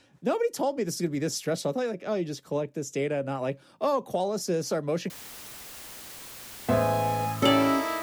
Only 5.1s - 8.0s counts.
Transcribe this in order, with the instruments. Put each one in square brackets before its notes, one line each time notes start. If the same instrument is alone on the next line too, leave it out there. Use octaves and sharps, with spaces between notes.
[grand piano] A1 C5 E5 [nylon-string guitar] G#3 B3 [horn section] G#5
[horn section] A#3 D#4 E4 [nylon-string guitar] C#4 G4 [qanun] A4 D5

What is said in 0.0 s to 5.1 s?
Nobody told me this is going to be this stressful. I thought like, oh, you just collect this data, not like, oh, Qualisys, our motion